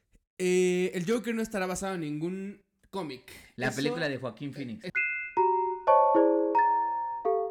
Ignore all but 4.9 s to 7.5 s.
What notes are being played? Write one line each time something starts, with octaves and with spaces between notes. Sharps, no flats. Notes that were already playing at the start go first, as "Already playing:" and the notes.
F#6 C7 D#7 E7
F#4 G4 A#5
C5 C#5 D#5 A5 C#6
E4 G#4 C5 D5
A#5 A6
G4 A4 F5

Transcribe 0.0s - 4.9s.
eh, el Joker no estará basado en ningún cómic. La Eso- película de Joaquín Phoenix, ¿no?